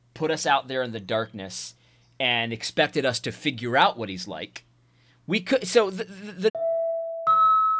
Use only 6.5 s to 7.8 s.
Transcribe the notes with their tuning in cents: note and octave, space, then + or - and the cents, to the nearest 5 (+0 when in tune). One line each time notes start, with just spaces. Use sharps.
E5 +5
E6 -35